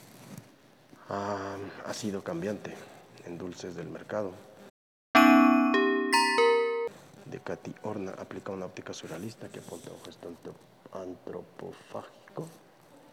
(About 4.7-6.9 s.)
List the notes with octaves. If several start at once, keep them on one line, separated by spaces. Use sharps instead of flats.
B3 C#4 D#4 C#6 D#7
G4
A#5 C6 A6 B6
A#4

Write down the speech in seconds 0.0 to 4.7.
ha, sido cambiante en Dulces del Mercado